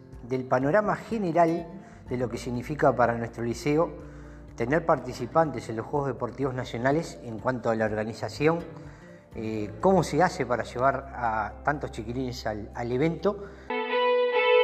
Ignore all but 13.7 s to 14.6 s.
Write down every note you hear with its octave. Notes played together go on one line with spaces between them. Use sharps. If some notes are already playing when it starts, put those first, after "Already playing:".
Already playing: B3 A4
B4
A4 B4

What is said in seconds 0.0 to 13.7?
del panorama general de lo que significa para nuestro liceo tener participantes en los Juegos Deportivos Nacionales en cuanto a la organización, eh, cómo se hace para llevar a tantos chiquilines al evento